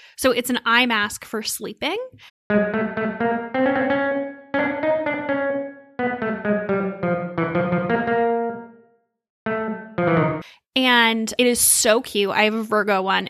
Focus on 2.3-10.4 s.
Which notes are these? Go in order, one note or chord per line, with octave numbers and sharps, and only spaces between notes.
G#3
A3
A3
A#3
C4
C#4
C4
C#4
C#4
D4
D#4
D4
C#4
B3
A3
G#3
G3
F3
E3
F3
F3
A#3
A#3
A3
F3
E3
D#3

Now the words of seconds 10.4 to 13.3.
And it is so cute. I have a Virgo one.